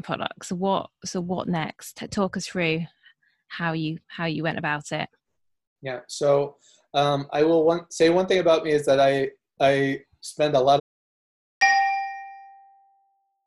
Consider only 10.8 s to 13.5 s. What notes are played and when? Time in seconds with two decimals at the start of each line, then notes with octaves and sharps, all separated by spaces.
11.61 G5 A#6